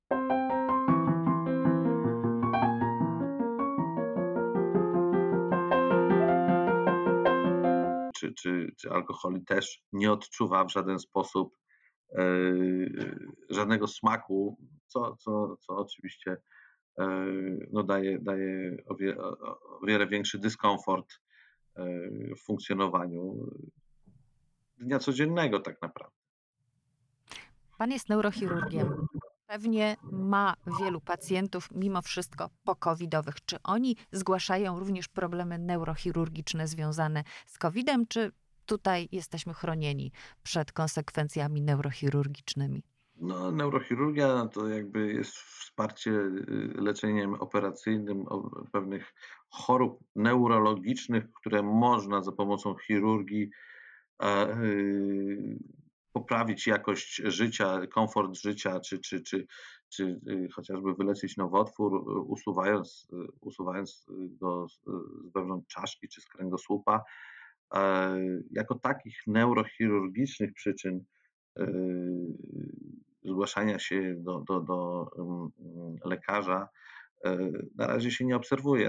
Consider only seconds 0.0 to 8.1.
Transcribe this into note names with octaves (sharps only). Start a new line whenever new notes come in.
C4 C5
C4 G5
C4 A#5
C4 C6
E3 C#6
E3
E3 C6
C4
E3
A#3
A#2
A#2
A#2 C#6
G5
A#2 G#5
A#2 A#5
E3
C#4
A#3
C#4 C#6
E3 A#5
A#3 C#5
F3 C#5
A#3 A#4
F3 G4
F3 G#4
F3 F4
F3 G4
F3 A#4
F3 C5
C4 C5
F3 A#4
F3 G4
E5
C4 F5
F3 F5
F3 A#4
F3 C5
F3 A#4
C4 C5
F3 C#5
C4 F5
C4 F5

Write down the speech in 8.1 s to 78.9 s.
czy, czy, czy alkoholi też nie odczuwa w żaden sposób y, żadnego smaku, co, co, co oczywiście y, no daje, daje o, wie, o wiele większy dyskomfort w funkcjonowaniu dnia codziennego tak naprawdę. Pan jest neurochirurgiem. Pewnie ma wielu pacjentów mimo wszystko pokowidowych. Czy oni zgłaszają również problemy neurochirurgiczne związane z COVID-em, czy tutaj jesteśmy chronieni przed konsekwencjami neurochirurgicznymi? No, neurochirurgia to jakby jest wsparcie y, leczeniem operacyjnym pewnych chorób neurologicznych, które można za pomocą chirurgii y, poprawić jakość życia, komfort życia, czy, czy, czy, czy y, chociażby wyleczyć nowotwór, y, usuwając, y, usuwając go z wewnątrz czaszki czy z kręgosłupa. E, jako takich neurochirurgicznych przyczyn zgłaszania się do, do, do lekarza na razie się nie obserwuje.